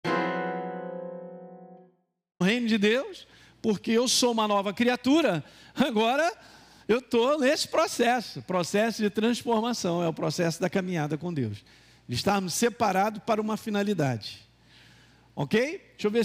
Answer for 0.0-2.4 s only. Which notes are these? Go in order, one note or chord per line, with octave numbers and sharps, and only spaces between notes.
F3 F#3 B3 C4 E4 G#4